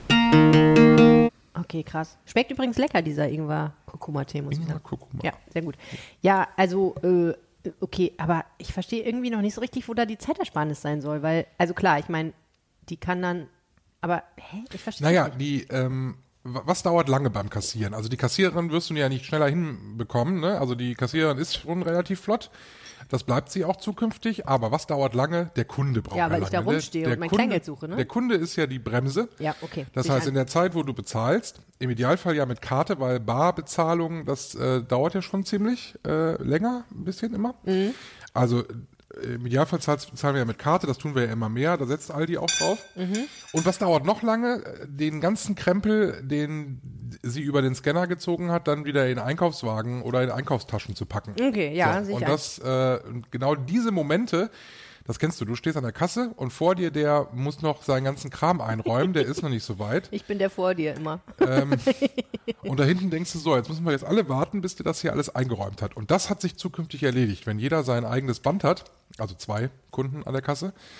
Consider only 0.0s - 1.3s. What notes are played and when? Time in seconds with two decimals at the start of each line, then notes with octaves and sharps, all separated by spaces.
0.10 A#3 A#4 A#5
0.32 D#3
0.53 D#3
0.76 A#3
0.98 A#3